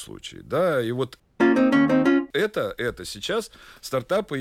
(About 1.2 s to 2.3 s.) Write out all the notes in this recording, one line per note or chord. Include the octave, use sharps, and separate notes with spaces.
A#3 C#4 F4
C4 D#4
D#2 C#4
C4 D#4
C#4 F4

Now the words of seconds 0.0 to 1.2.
случае, да, и вот